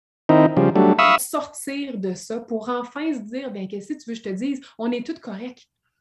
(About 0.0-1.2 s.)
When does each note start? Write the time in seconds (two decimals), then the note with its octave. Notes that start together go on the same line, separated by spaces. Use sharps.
0.29 D#3 C4 D#4 E4
0.57 C#3 F3 G3
0.76 F#3 G3 A3 D4
0.99 E5 F5 B5 C#6 D#6 E6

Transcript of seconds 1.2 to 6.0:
sortir de ça, pour enfin se dire, bien, qu'est-ce que tu veux que je te dise? On est tous corrects.